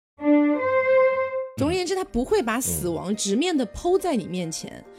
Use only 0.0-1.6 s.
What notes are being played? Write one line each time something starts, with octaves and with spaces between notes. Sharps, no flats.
D4
C5